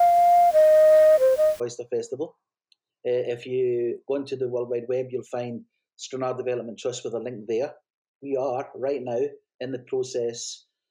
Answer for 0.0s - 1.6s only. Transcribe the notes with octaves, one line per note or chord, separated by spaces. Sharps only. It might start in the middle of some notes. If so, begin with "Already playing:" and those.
Already playing: F5
D#5
C5
D#5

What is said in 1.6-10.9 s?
Oyster Festival. Uh, if you go into the World Wide Web, you'll find Stranraer Development Trust with a link there. We are right now in the process